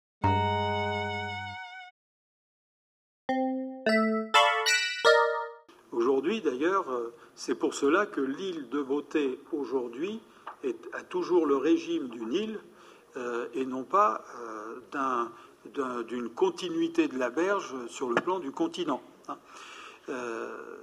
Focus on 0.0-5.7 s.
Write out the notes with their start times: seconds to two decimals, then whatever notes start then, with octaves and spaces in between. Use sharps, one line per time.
0.24 G2 G#3 F#5 A#5
3.29 C4
3.86 A3 E5
4.34 A4 D5 F5 A5 B5 C#6
4.66 F#6 A#6 B6 D7 E7
5.05 A#4 D5 D#5